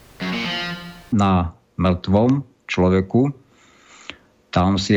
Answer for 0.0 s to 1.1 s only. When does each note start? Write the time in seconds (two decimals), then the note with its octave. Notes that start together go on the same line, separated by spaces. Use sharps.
0.22 F#2
0.34 A#2
0.45 F3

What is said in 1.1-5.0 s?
na mŕtvom človeku tam si